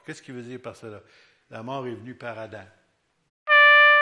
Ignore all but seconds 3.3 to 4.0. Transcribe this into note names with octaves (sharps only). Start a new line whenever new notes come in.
D5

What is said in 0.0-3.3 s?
Qu'est-ce qu'il veut dire par cela? La mort est venue par Adam,